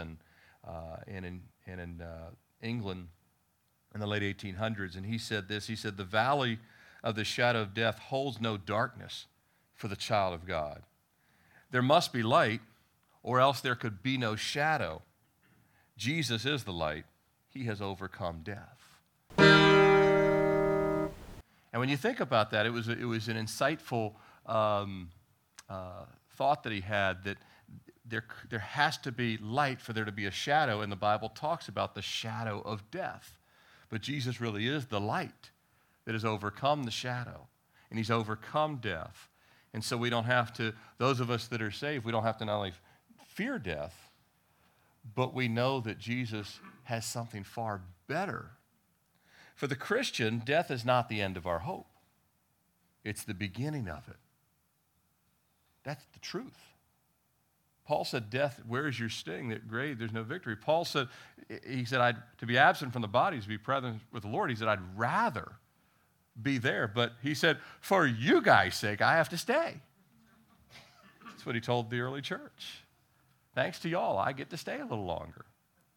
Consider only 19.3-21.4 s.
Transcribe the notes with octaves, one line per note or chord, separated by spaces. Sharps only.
D#3 G3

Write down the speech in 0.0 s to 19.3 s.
and, uh, and in, and in uh, England in the late 1800s. And he said this He said, The valley of the shadow of death holds no darkness for the child of God. There must be light, or else there could be no shadow. Jesus is the light. He has overcome death.